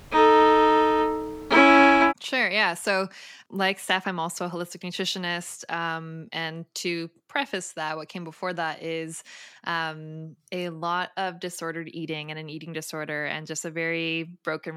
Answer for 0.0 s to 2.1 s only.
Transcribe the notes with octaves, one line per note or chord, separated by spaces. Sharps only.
D#4 A4
C#4 E4